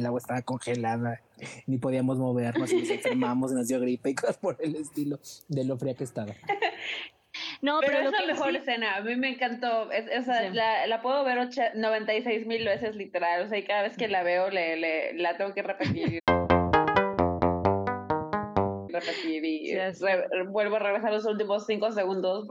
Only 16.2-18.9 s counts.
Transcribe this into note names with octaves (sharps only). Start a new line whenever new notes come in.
F2 C5
F2 C5
D#3 G#4
G#4
G3 B4
F2
F2
G2
B3
D#3
G#3
G2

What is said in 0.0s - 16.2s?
agua estaba congelada, ni podíamos movernos y nos enfermamos, nos dio gripe y cosas por el estilo de lo fría que estaba. No, pero, es la mejor escena. A mí me encantó. Es, la, puedo ver 96 mil veces literal. O sea, y cada vez que la veo, le, le la tengo que repetir y